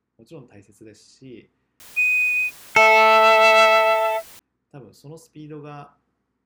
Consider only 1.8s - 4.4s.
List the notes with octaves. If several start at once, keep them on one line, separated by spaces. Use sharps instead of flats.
D#7
A4 E5